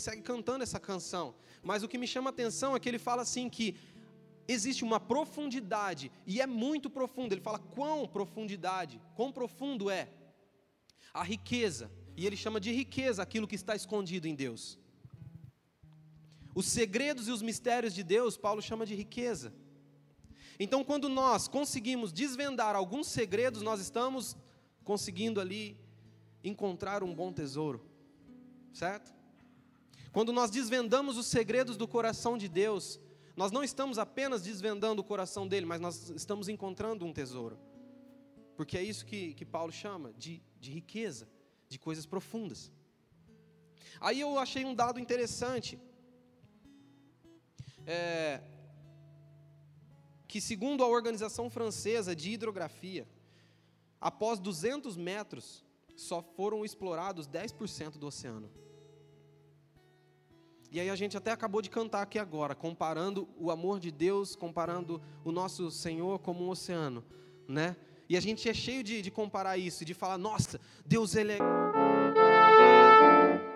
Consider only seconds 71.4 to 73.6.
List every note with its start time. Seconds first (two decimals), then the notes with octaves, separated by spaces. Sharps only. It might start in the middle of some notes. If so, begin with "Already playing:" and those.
Already playing: F3 B3 D4 G#4
71.73 C#3 F3 G#3 C#4 A4
72.15 D3 F3 A3 A4
72.57 C#3 F#3 B3
73.00 F#2 F3 A3 D4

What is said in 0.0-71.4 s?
segue cantando essa canção. Mas o que me chama a atenção é que ele fala assim que existe uma profundidade, e é muito profundo. Ele fala quão profundidade, quão profundo é a riqueza, e ele chama de riqueza aquilo que está escondido em Deus. Os segredos e os mistérios de Deus, Paulo chama de riqueza. Então, quando nós conseguimos desvendar alguns segredos, nós estamos conseguindo ali encontrar um bom tesouro, certo? Quando nós desvendamos os segredos do coração de Deus, nós não estamos apenas desvendando o coração dele, mas nós estamos encontrando um tesouro. Porque é isso que, que Paulo chama de, de riqueza, de coisas profundas. Aí eu achei um dado interessante. É, que segundo a organização francesa de hidrografia, após 200 metros só foram explorados 10% do oceano. E aí a gente até acabou de cantar aqui agora, comparando o amor de Deus, comparando o nosso Senhor como um oceano, né? E a gente é cheio de, de comparar isso, de falar, nossa, Deus ele é